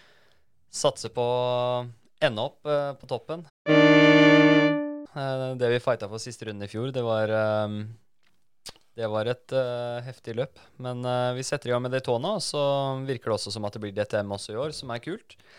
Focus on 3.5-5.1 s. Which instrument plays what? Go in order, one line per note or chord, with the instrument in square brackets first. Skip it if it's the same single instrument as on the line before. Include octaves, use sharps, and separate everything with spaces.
[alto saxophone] D#3 [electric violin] D4 D5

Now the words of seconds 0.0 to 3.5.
satser på å ende opp eh, på toppen.